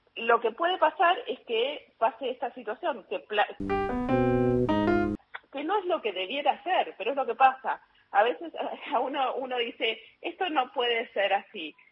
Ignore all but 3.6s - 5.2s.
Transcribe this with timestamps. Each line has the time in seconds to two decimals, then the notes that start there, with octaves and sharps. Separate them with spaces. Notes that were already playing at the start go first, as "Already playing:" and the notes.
Already playing: G2
3.70 G4
3.89 B3
4.09 B2 C4
4.68 G#2 D#4
4.87 F4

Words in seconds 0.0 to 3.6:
lo que puede pasar es que pase esta situación, que,